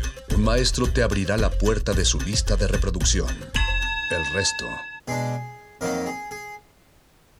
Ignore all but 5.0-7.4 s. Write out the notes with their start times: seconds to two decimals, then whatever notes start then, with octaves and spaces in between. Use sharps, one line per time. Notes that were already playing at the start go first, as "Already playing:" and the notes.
5.08 B2 G#3 D4 G#4
5.81 F2 D#3 F#3 A#3 D#4 A#4
6.06 G#4
6.31 G#4